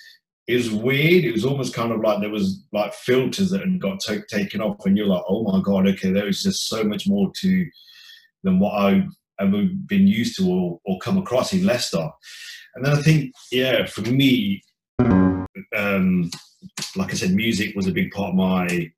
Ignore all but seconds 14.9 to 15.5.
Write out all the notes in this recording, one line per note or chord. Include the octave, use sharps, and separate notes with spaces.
B2
A#2
F#2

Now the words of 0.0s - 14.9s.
it was weird. It was almost kind of like there was like filters that had got t- taken off, and you're like, oh my god, okay, there is just so much more to than what I ever been used to or, or come across in Leicester. And then I think, yeah, for me,